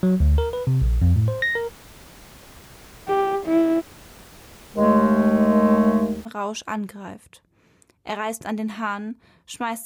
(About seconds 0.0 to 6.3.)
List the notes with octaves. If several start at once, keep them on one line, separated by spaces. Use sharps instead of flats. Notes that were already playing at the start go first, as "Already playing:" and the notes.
F#3
D2
A#4
B4
C3
A#1
F2
A2
C5
A#6
A#4
G4
E4
D#2 G#3 A3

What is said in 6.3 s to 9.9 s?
Rausch angreift. Er reißt an den Haaren, schmeißt